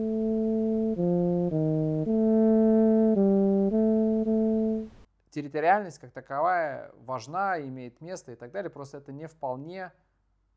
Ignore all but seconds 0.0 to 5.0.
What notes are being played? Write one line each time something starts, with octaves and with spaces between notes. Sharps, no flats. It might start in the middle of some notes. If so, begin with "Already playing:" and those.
Already playing: A3
F3
D#3
A3
G3
A3
A3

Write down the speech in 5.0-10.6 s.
территориальность как таковая важна, имеет место и так далее, просто это не вполне